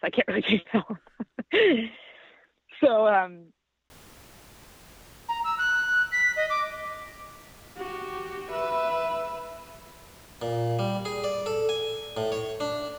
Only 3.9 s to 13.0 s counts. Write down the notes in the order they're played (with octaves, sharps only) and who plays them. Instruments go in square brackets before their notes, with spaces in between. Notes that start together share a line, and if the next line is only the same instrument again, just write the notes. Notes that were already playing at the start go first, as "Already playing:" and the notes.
[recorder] A#5
E6
F#6
B6
D#5
D6
[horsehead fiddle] F#4 G4
B4 E5
[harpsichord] A#2
G3
G#4
D5
A4
G#5
A2
C#5
D4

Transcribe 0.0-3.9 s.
I can't really tell. so, um,